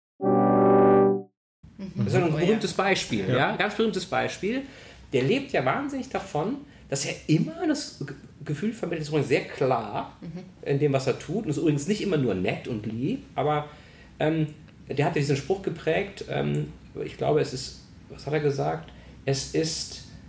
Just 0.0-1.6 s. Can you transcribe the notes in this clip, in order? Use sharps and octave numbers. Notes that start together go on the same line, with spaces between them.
B2 G3 C#4 D4 F#4 G4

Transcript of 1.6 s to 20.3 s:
Mhm. Das ist ein oh, berühmtes Beispiel, ja. ja, ganz berühmtes Beispiel. Der lebt ja wahnsinnig davon, dass er immer das Gefühl vermittelt, ist übrigens sehr klar mhm. in dem, was er tut. Und ist übrigens nicht immer nur nett und lieb, aber ähm, der hat diesen Spruch geprägt. Ähm, ich glaube, es ist, was hat er gesagt? Es ist,